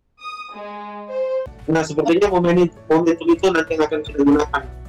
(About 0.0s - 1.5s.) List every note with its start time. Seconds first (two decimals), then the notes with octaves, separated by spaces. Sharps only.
0.20 D#6
0.53 G#3
1.09 C5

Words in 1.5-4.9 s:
Nah, sepertinya momen itu, itu nanti akan kita gunakan